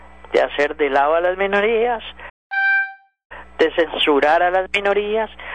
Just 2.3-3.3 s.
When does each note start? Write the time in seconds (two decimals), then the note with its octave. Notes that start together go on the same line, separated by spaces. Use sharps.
2.52 G5